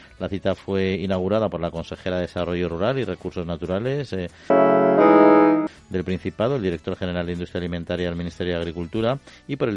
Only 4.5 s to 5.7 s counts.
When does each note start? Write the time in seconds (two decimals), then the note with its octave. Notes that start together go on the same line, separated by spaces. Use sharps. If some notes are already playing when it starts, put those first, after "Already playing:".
Already playing: C#3 F#3 A3 E4
4.97 A2 E3 G#3 D#4